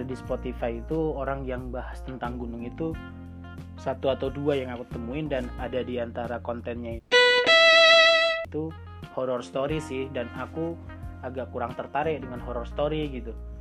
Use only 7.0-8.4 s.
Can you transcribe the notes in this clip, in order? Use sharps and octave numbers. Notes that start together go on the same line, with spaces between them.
B4
E5